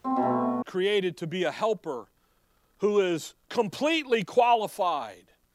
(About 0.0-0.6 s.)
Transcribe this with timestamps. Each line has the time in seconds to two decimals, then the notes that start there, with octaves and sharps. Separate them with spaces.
0.04 C4
0.10 B3
0.16 B2
0.22 A3